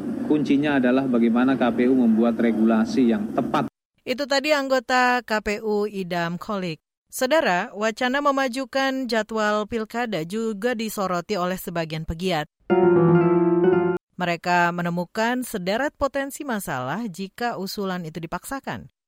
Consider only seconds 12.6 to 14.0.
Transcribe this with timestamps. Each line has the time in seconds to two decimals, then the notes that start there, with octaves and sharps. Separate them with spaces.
12.70 F#3 F4
12.83 F3
12.96 E3
13.08 F3
13.15 F4
13.21 E4
13.63 F#3 F#4
13.73 F3 F4